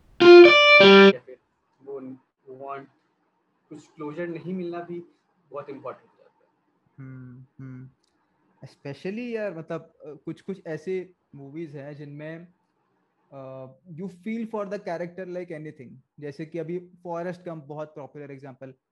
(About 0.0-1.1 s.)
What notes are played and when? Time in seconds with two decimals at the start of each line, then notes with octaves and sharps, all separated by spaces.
0.22 F4
0.45 D5
0.80 G3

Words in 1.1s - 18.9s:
या फिर वो वांट कुछ क्लोजर नहीं मिलना भी बहुत इम्पोर्टेंट हो जाता है। हम्म स्पेशली यार मतलब कुछ कुछ ऐसे मूवीज़ हैं जिनमें you feel for the character like anything जैसे कि अभी फॉरेस्ट कम बहुत पॉपुलर एग्जांपल